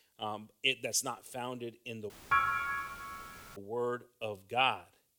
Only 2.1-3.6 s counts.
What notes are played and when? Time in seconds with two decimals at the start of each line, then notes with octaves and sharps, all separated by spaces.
2.31 C#6 E6 F6 G#6 D7